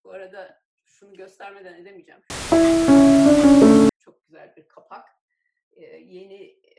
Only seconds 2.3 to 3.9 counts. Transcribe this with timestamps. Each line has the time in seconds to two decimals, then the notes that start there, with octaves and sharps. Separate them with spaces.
2.52 E4
2.88 C#4
3.26 D4
3.43 C#4
3.62 A3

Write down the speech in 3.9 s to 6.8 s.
Çok güzel bir kapak. E, yeni